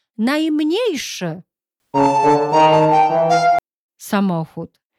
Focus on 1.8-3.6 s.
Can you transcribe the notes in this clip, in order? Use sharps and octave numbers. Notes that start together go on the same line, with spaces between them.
C#3 A#5
A5
D3
D#3 A#5
A5
G5
E3
F5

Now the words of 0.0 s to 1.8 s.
najmniejszy